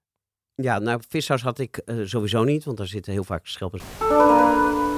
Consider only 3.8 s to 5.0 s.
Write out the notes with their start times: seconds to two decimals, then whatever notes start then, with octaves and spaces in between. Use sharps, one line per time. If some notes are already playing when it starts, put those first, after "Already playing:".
4.01 A4
4.10 D4
4.20 B4
4.29 A#3
4.38 B4